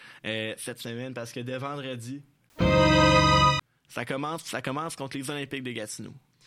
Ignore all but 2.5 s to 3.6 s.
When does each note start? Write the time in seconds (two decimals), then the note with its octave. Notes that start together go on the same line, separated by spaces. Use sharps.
2.60 C#2 F#2 E3 D#4 C5 B5 D#6